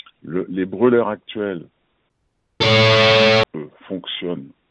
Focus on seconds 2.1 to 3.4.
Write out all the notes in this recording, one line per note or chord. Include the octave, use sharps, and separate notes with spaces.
A4 C#5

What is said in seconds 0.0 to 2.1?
le, les brûleurs actuels